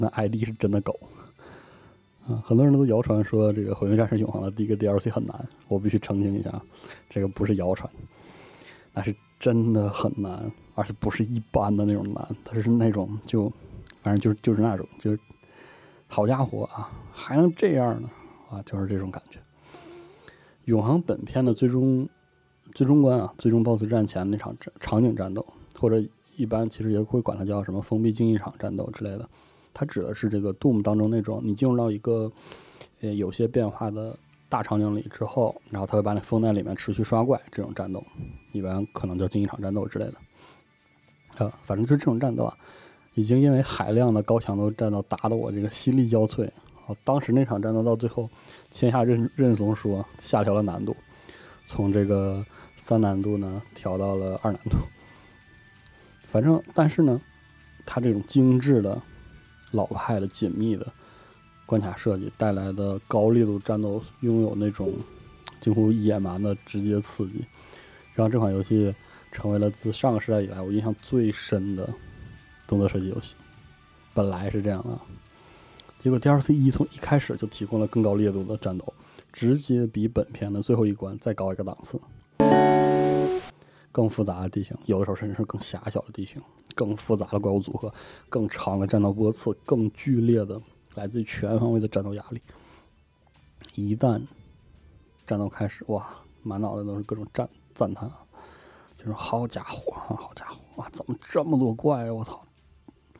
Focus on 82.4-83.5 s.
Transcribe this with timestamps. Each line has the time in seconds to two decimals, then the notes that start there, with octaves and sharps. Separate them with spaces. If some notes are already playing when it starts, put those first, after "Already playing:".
Already playing: D3 A3 C#4
82.51 F#4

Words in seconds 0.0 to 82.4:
那 ID 是真的狗。嗯，很多人都谣传说这个毁灭战士永恒的第一个 DLC 很难，我必须澄清一下，这个不是谣传，那是真的很难，而且不是一般的那种难，它是那种就，反正就是就是那种，就是好家伙啊，还能这样呢？啊，就是这种感觉。永恒本片的最终 最终关啊，最终 BOSS 战前那场场景战斗，或者一般其实也会管它叫什么封闭竞技场战斗之类的。它指的是这个 Doom 当中那种你进入到一个 呃有些变化的大场景里之后，然后它会把你封在里面持续刷怪这种战斗，一般可能叫竞技场战斗之类的。啊，反正就是这种战斗啊，已经因为海量的高强度战斗打得我这个心力交瘁。啊，当时那场战斗到最后。签下认认怂说下调了难度，从这个三难度呢调到了二难度。反正但是呢，它这种精致的、老派的、紧密的关卡设计带来的高力度战斗，拥有那种近乎野蛮的直接刺激，让这款游戏成为了自上个时代以来我印象最深的动作射击游戏。本来是这样的。结果 DLC 一从一开始就提供了更高烈度的战斗，直接比本片的最后一关再高一个档次，